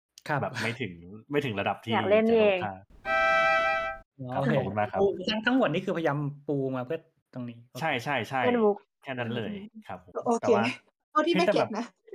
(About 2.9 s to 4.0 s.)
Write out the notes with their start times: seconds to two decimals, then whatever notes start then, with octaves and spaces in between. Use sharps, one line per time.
3.07 E5 G5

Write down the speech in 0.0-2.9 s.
ครับแบบไม่ถึงไม่ถึงระดับที่อยากเล่นจะโดเองฆ่า